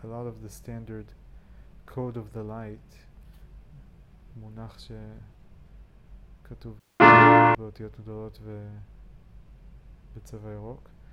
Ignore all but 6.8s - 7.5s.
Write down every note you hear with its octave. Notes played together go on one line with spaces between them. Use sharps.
A#2 A3 D4 F4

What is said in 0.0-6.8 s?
a lot of the standard code of the light, מונח שכתוב